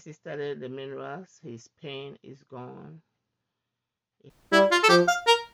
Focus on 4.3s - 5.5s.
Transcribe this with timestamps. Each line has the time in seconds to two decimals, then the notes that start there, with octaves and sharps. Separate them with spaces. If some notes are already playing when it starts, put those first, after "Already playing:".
4.52 G3 E4
4.71 F4
4.84 A4
4.89 F3 G4
5.08 F5
5.27 A#4